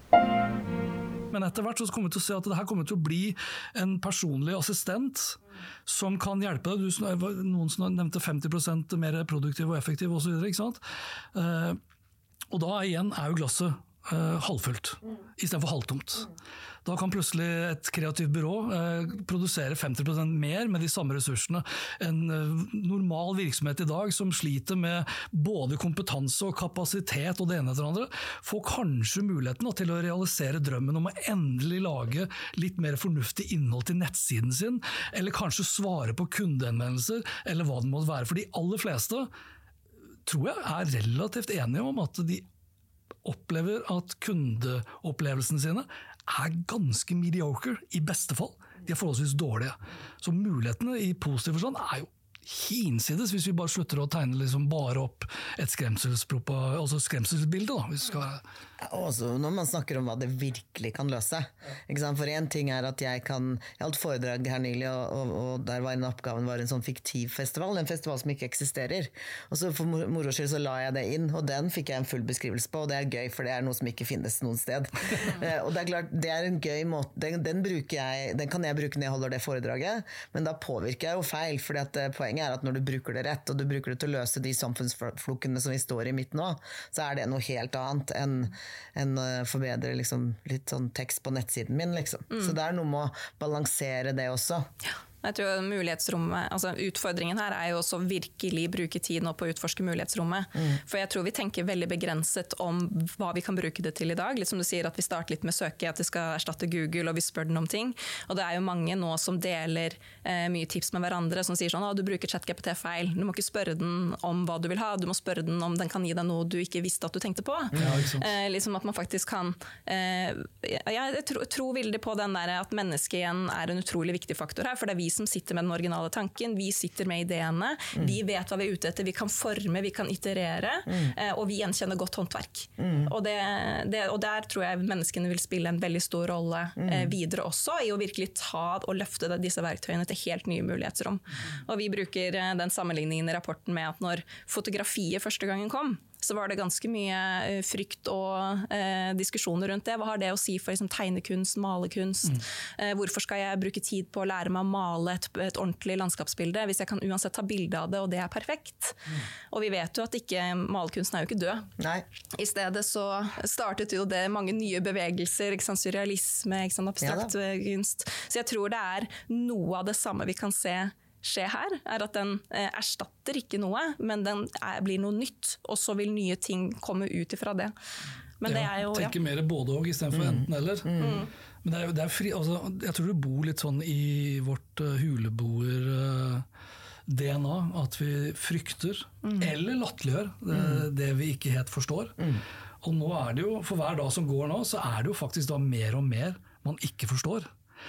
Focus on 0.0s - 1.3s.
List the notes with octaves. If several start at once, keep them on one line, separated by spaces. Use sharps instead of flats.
A#1 A#2 G#3 C4 F5
G#1 G2 F3 A#3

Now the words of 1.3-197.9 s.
Men etter hvert så kommer vi til å se at det her kommer til å bli en personlig assistent som kan hjelpe deg. Du, noen som nevnte 50% mer produktiv og effektiv osv. Uh, og da igjen er jo glasset uh, halvfullt istedenfor halvtomt. Da kan plutselig et kreativt byrå eh, produsere 50% mer med de samme ressursene. En eh, normal virksomhet i dag som sliter med både kompetanse og kapasitet og det ene etter det andre, får kanskje muligheten da, til å realisere drømmen om å endelig lage litt mer fornuftig innhold til nettsiden sin, eller kanskje svare på kundehenvendelser, eller hva det måtte være. For de aller fleste tror jeg er relativt enige om at de opplever at kundeopplevelsene sine er ganske mediocre, i beste fall. De er forholdsvis dårlige. Så mulighetene i positiv forstand er jo hinsides, hvis vi bare slutter å tegne liksom bare opp et altså skremselsbilde. Da, hvis vi skal Også når man snakker om hva det virkelig kan løse. Ikke sant? For én ting er at jeg kan Jeg holdt foredrag her nylig, og, og, og der var en oppgaven var en sånn fiktiv festival. En festival som ikke eksisterer. Og så for mor- moro skyld så la jeg det inn, og den fikk jeg en full beskrivelse på. Og det er gøy, for det er noe som ikke finnes noen sted. Eh, og det er klart, det er en gøy måte Den, den, jeg, den kan jeg bruke når jeg holder det foredraget, men da påvirker jeg jo feil. fordi at eh, poenget er at når du bruker det rett, og du bruker det til å løse de samfunnsflukkene som vi står i midt nå, så er det noe helt annet enn enn å forbedre liksom, litt sånn tekst på nettsiden min. Liksom. Så det er noe med å balansere det også. Jeg tror mulighetsrommet, altså Utfordringen her er jo også virkelig bruke tid nå på å utforske mulighetsrommet. Mm. For jeg tror vi tenker veldig begrenset om hva vi kan bruke det til i dag. Litt som du sier at Vi starter litt med søke, at det skal erstatte Google, og vi spør den om ting. Og det er jo mange nå som deler eh, mye tips med hverandre, som sier sånn at du bruker ChatGPT feil. Du må ikke spørre den om hva du vil ha, du må spørre den om den kan gi deg noe du ikke visste at du tenkte på. Ja, eh, liksom at man faktisk kan eh, Jeg tror, tror veldig på den der at mennesket igjen er en utrolig viktig faktor her. for det er vi som sitter med den originale tanken, vi sitter med ideene. Mm. Vi vet hva vi er ute etter, vi kan forme, vi kan iterere. Mm. Eh, og vi gjenkjenner godt håndverk. Mm. Og, det, det, og, der tror jeg menneskene vil spille en veldig stor rolle eh, mm. videre også, i å virkelig ta og løfte disse verktøyene til helt nye mulighetsrom. Og vi bruker eh, den sammenligningen i rapporten med at når fotografiet første gangen kom, så var det ganske mye eh, frykt og eh, diskusjoner rundt det. Hva har det å si for liksom, tegnekunst, malekunst? Mm. Eh, hvorfor skal jeg bruke tid på å lære meg å male et, et ordentlig landskapsbilde hvis jeg kan uansett ta bilde av det, og det er perfekt? Mm. Og vi vet jo at ikke, malerkunsten er jo ikke død. Nei. I stedet så startet jo det mange nye bevegelser, ikke sant? surrealisme, ikke sant? abstrakt ja, kunst. Så jeg tror det er noe av det samme vi kan se skje her, er at den eh, erstatter ikke noe, men den er, blir noe nytt. Og så vil nye ting komme ut ifra det. Men det er jo, ja. Mer både og istedenfor mm. enten-eller. Mm. Men det er, det er fri, altså, jeg tror det bor litt sånn i vårt uh, huleboer uh, DNA at vi frykter, mm. eller latterliggjør, det, mm. det, vi ikke helt forstår. Mm. Og nå er det jo, for hver dag som går nå, så er det jo faktisk da mer og mer man ikke forstår.